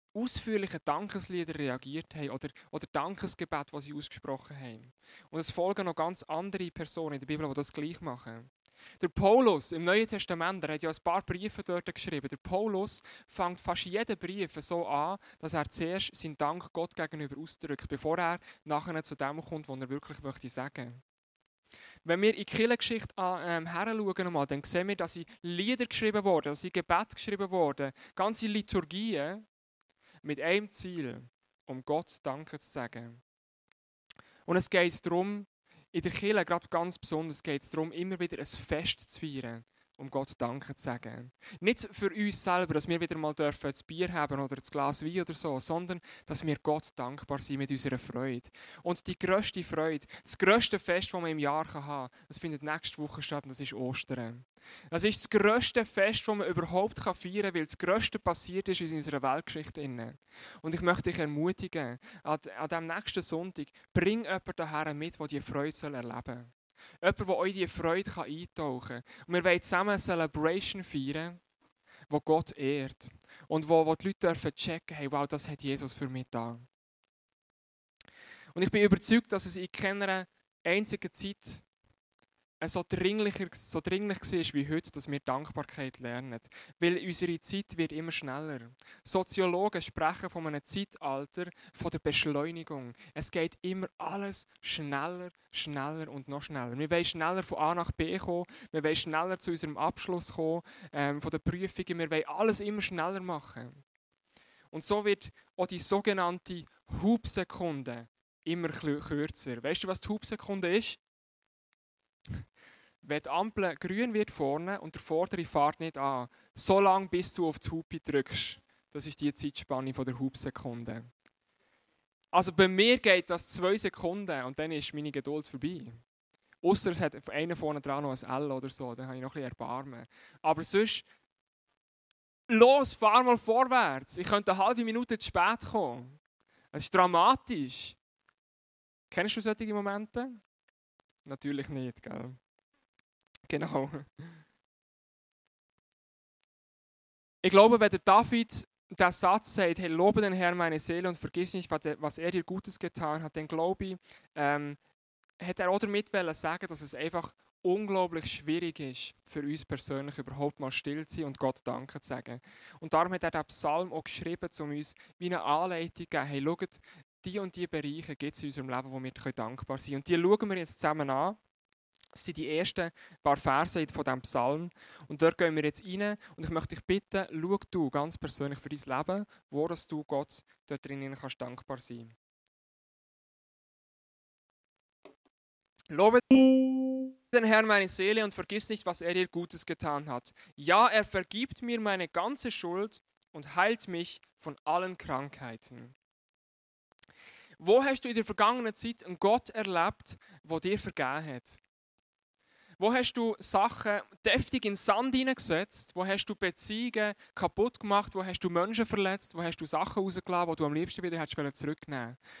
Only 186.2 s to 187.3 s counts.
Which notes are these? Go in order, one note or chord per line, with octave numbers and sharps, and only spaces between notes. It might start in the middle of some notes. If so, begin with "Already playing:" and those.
C4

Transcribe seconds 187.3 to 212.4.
den Herrn meine Seele und vergiss nicht, was er dir Gutes getan hat. Ja, er vergibt mir meine ganze Schuld und heilt mich von allen Krankheiten. Wo hast du in der vergangenen Zeit einen Gott erlebt, wo dir vergeben hat? Wo hast du Sachen deftig in den Sand hineingesetzt? Wo hast du Beziehungen kaputt gemacht? Wo hast du Menschen verletzt? Wo hast du Sachen rausgelassen, die du am liebsten wieder hättest zurücknehmen